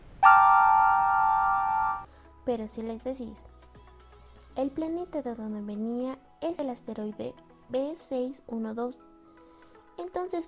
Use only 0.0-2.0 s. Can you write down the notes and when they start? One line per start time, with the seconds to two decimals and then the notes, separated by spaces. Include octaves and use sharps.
0.23 G5 A5 A#5 D6 F6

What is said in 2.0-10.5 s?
Pero si les decís, el planeta de donde venía es el asteroide B612, entonces